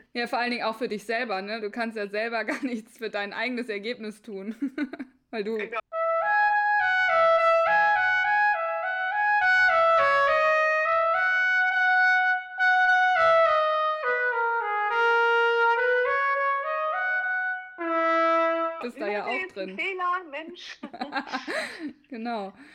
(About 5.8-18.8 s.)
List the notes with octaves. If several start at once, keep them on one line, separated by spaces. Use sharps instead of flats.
E5
G#5
G#5
F#5
E5
E5
G#5
F#5
G#5
E5
F#5
G#5
F#5
E5
C#5
D#5
E5
F#5
F#5
F#5
F#5
E5
D#5
B4
A#4
G#4
A#4
B4
C#5
C#5
D#5
F#5
F#5
E4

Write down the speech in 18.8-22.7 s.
bist da ja auch drin. Fehler, Mensch. genau.